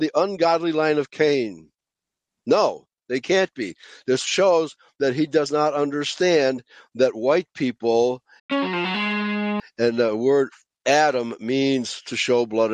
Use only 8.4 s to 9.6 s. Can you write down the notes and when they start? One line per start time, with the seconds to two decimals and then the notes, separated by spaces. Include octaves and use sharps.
8.51 C#4
8.62 F#3
8.73 F3
8.84 F#3
8.94 G#3